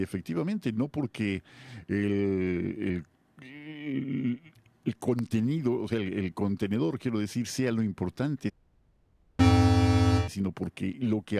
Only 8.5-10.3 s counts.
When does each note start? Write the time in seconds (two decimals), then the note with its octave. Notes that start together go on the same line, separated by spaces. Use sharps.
9.39 F2 G#2 C4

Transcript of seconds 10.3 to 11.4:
sino porque lo que